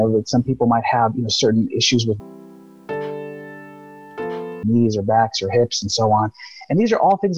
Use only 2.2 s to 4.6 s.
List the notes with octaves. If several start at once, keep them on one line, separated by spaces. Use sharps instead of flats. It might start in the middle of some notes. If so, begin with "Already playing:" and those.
Already playing: E3 G3 C4 E4
D3 G3 D4 A4
F3 B3 F4 A4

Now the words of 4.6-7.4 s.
knees or backs or hips and so on, and these are all things